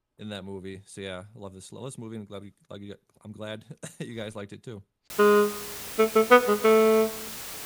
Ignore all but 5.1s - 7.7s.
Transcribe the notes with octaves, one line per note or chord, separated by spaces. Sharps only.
G#3
A3
A3
B3
G#3
A3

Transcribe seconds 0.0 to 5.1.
in that movie. So yeah, I love this, love this movie, and glad, we, I'm glad you guys liked it too.